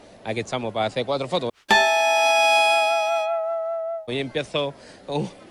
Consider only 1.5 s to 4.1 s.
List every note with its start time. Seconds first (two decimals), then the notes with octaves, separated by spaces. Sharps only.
1.71 E5 G#5 A5